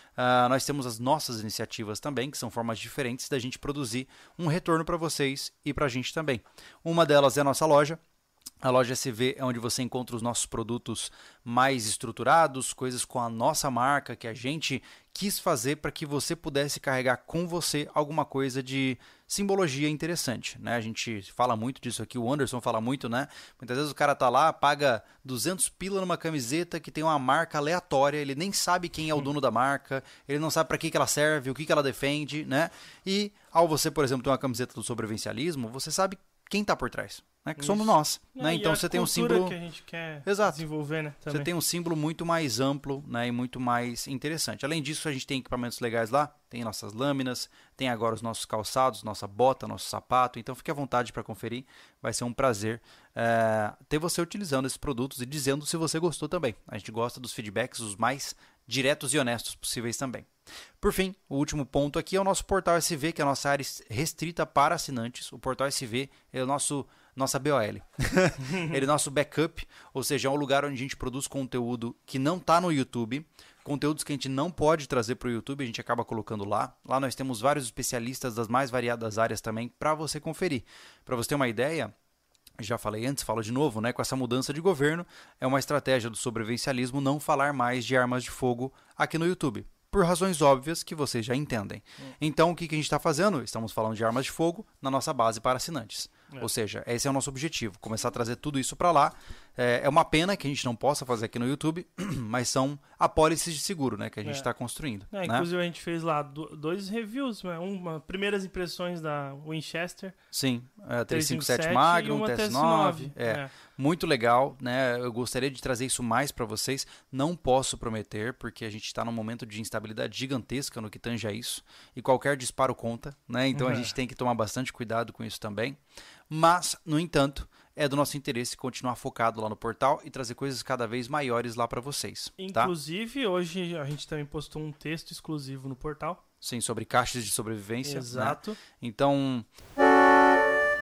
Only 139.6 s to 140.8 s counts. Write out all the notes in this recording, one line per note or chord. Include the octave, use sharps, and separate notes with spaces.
C#4 F#4 A4 D5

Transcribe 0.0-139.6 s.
ah, nós temos as nossas iniciativas também, que são formas diferentes da gente produzir um retorno para vocês e para a gente também. Uma delas é a nossa loja, a loja SV é onde você encontra os nossos produtos mais estruturados, coisas com a nossa marca que a gente quis fazer para que você pudesse carregar com você alguma coisa de simbologia interessante, né? A gente fala muito disso aqui, o Anderson fala muito, né? Muitas vezes o cara tá lá, paga 200 pila numa camiseta que tem uma marca aleatória, ele nem sabe quem é o dono da marca, ele não sabe para que, que ela serve, o que, que ela defende, né? E ao você, por exemplo, ter uma camiseta do sobrevivencialismo, você sabe quem tá por trás, né? Que somos Isso. nós, É, né? Então você tem um símbolo que a gente quer Exato. desenvolver, né? você Também. tem um símbolo muito mais amplo né, e muito mais interessante. Além disso, a gente tem equipamentos legais lá, tem nossas lâminas, tem agora os nossos calçados, nossa bota, nosso sapato. Então fique à vontade para conferir, vai ser um prazer é, ter você utilizando esses produtos e dizendo se você gostou também. A gente gosta dos feedbacks os mais diretos e honestos possíveis também. Por fim, o último ponto aqui é o nosso portal SV, que é a nossa área restrita para assinantes. O portal SV é o nosso nossa BOL. Ele é nosso backup, ou seja, é um lugar onde a gente produz conteúdo que não está no YouTube, conteúdos que a gente não pode trazer para o YouTube, a gente acaba colocando lá. Lá nós temos vários especialistas das mais variadas áreas também para você conferir. Para você ter uma ideia, já falei antes, falo de novo, né? Com essa mudança de governo, é uma estratégia do sobrevivencialismo não falar mais de armas de fogo aqui no YouTube. Por razões óbvias que vocês já entendem. Então, o que, que a gente está fazendo? Estamos falando de armas de fogo na nossa base para assinantes. É. Ou seja, esse é o nosso objetivo, começar a trazer tudo isso para lá. É, é uma pena que a gente não possa fazer aqui no YouTube, mas são apólices de seguro né, que a gente É. está construindo. É, né? inclusive a gente fez lá do- dois reviews, né? uma primeiras impressões da Winchester Sim, é, 357 357 Magnum, e uma TS9. É, muito legal, né? Eu gostaria de trazer isso mais para vocês. Não posso prometer, porque a gente está num momento de instabilidade gigantesca no que tange a isso. E qualquer disparo conta, né? Então a Uhum. gente tem que tomar bastante cuidado com isso também. Mas, no entanto, é do nosso interesse continuar focado lá no portal e trazer coisas cada vez maiores lá para vocês, tá? Inclusive, hoje a gente também postou um texto exclusivo no portal. Sim, sobre caixas de sobrevivência. né? Exato. Então,